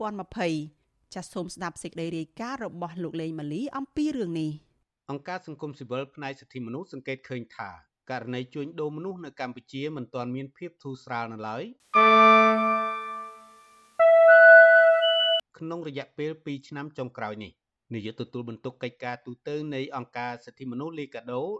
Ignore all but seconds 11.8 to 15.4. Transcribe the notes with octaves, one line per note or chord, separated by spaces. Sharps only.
A3 D6
E5
F#6
F#7